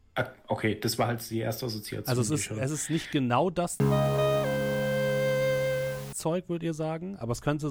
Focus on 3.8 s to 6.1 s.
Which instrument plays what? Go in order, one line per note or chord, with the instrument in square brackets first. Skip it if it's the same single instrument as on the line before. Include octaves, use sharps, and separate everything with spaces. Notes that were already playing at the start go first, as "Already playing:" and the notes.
Already playing: [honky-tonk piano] C#2 C#3
[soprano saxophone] D#5
D#5
C5